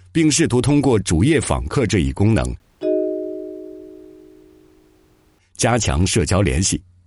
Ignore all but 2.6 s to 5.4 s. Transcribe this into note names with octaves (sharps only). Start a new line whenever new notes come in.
D#4 F#4 G#4 D#5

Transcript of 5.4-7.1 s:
加强社交联系。